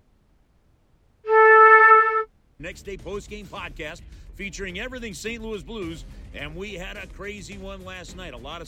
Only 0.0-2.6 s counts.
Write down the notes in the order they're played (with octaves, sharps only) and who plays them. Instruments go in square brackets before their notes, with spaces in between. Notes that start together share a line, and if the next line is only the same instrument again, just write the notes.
[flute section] A4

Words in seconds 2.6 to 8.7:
next day post game podcast featuring everything St. Louis Blues. And we had a crazy one last night. A lot of